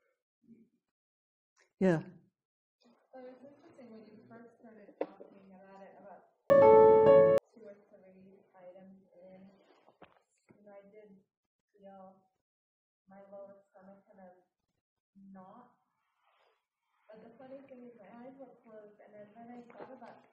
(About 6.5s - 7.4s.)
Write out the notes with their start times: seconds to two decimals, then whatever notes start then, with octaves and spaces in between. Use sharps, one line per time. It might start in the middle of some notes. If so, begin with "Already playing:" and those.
Already playing: C#5 D5
6.62 A4
7.06 C#5